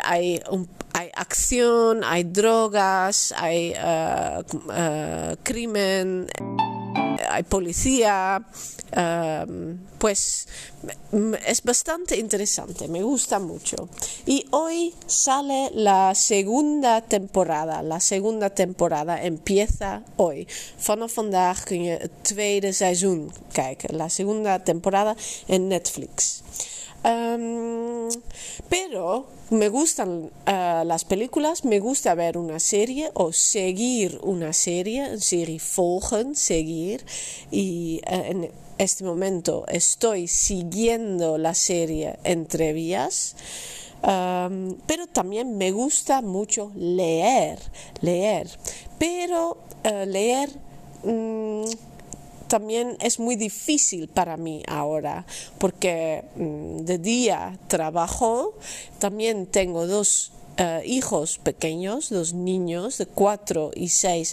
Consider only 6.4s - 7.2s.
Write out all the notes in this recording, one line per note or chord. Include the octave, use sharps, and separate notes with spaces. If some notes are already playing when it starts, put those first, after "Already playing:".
Already playing: A#2 G3 C#4 E4
A5
D3 A3 C#4 E4 G5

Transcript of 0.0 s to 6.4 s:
hay un, hay acción, hay drogas, hay uh, uh, crimen,